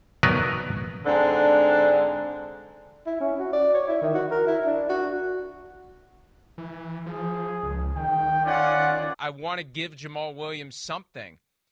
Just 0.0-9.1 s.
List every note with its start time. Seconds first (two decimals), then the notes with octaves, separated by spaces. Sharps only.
0.23 F#3 B3 D#4 A#4 B4 D5
1.06 G#2 D3 C4 D4
3.07 E4
3.20 C#4
3.39 F#4
3.53 D5
3.74 C#5
3.88 E4
4.02 D#3
4.14 F#4
4.31 A#4
4.47 E4
4.65 D4
4.90 F#4
6.58 E3
7.06 F3 G#4
7.63 C#2
7.96 D#3 G5
8.45 C#4 F4 D5 F#5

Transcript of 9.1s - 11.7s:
I want to give Jamaal Williams something,